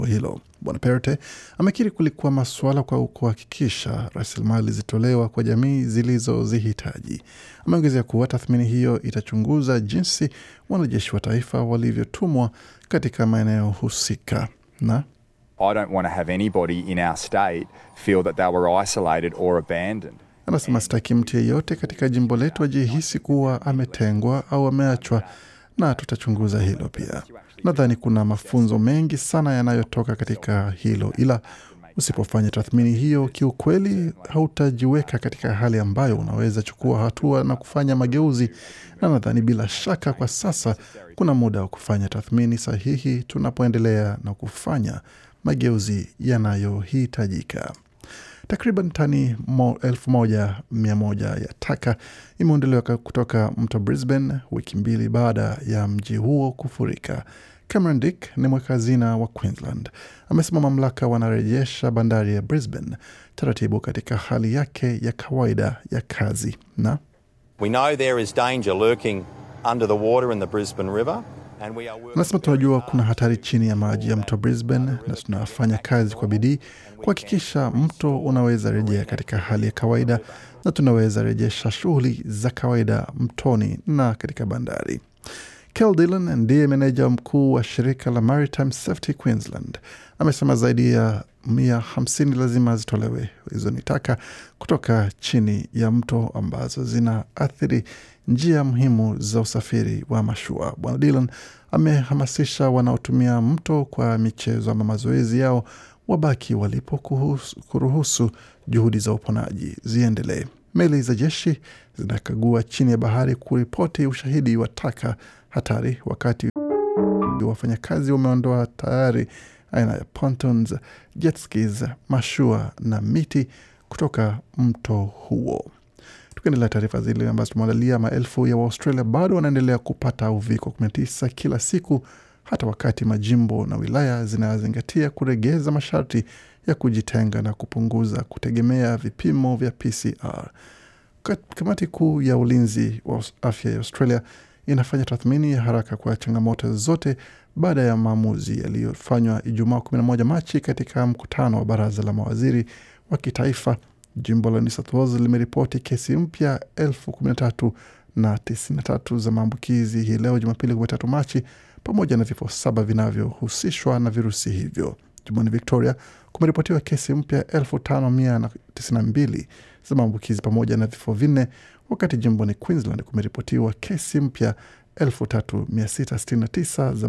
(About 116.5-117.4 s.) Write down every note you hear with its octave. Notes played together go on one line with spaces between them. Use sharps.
D4
G4 G#4
G3 D#4 G#4 A4
C2 B5 D6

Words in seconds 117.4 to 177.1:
wafanyakazi wameondoa tayari aina ya pontons, jet skis, mashua na miti kutoka mto huo. Tukiendelea taarifa zile ambazo tumeandalia, maelfu ya Waustralia bado wanaendelea kupata uviko 19 kila siku, hata wakati majimbo na wilaya zinazingatia kuregeza masharti ya kujitenga na kupunguza kutegemea vipimo vya PCR. Kamati kuu ya ulinzi wa afya ya Australia inafanya tathmini ya haraka kwa changamoto zote baada ya maamuzi yaliyofanywa Ijumaa 11 Machi katika mkutano wa baraza la mawaziri wa kitaifa. Jimbo la New South Wales limeripoti kesi mpya elfu kumi na tatu na tisini na tatu za maambukizi hii leo Jumapili 13 Machi, pamoja na vifo saba vinavyohusishwa na virusi hivyo. Jimboni Victoria kumeripotiwa kesi mpya elfu tano mia na tisini na mbili za maambukizi pamoja na vifo vinne, wakati jimboni Queensland kumeripotiwa kesi mpya elfu tatu mia sita sitini na tisa za